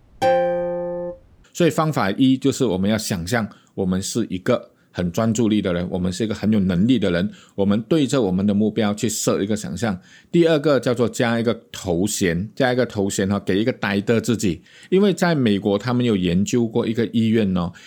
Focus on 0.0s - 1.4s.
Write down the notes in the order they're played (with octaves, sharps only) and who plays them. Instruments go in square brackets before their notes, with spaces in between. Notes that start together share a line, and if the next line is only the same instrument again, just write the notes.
[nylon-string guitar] F3 G5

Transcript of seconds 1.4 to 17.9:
所以方法一就是我们要想象我们是一个。很专注力的人，我们是一个很有能力的人。我们对着我们的目标去设一个想象。第二个叫做加一个头衔，加一个头衔哈，给一个呆的自己。因为在美国，他们有研究过一个医院哦，